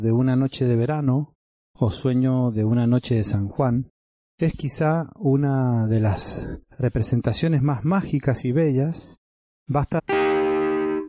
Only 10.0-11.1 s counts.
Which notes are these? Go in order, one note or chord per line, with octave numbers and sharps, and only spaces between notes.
D#4 G4